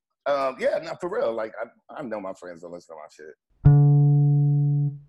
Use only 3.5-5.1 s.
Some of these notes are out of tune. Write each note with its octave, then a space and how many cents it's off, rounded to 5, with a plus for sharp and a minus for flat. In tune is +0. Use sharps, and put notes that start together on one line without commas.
D3 -30